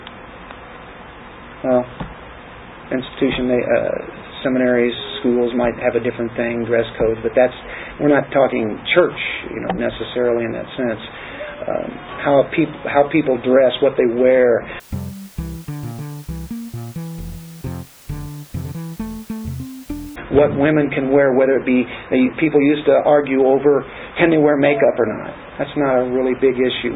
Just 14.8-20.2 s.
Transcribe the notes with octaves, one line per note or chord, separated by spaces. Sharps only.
F2 C3 G3
C2 E3
D3
A#2
D3
C2 E3
A#3
A#2
E3
F1
F2 C3
F1 D3
F2 C3 E3
D3
E3
E1 A3
A3
E2 C3
C4
E1 D4